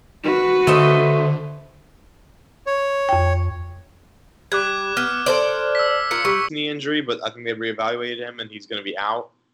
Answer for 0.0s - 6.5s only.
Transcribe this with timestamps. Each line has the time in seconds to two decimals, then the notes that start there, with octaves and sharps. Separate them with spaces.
0.24 F#4 B4
0.67 D3 A3 C5 D#5
2.67 C#5
3.09 F2 G5
4.52 G3 D6 F#6 G#6
4.97 B3 F6
5.26 A4 C5 D5
5.75 E6 B6
6.11 F4 A#4 C#7
6.25 G3 C#6 E6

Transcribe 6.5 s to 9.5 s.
knee injury, but I think they reevaluated him and he's going to be out.